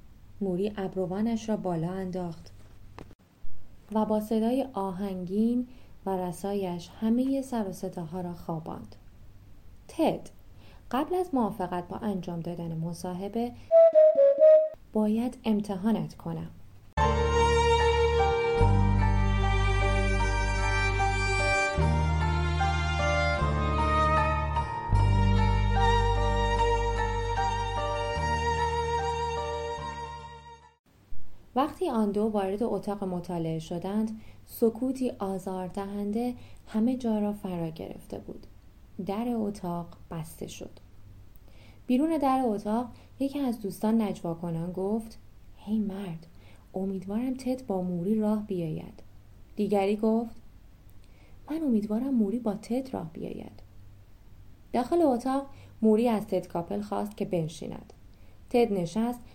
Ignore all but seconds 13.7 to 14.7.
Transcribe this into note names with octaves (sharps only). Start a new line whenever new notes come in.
E5
D#5
C#5
D#5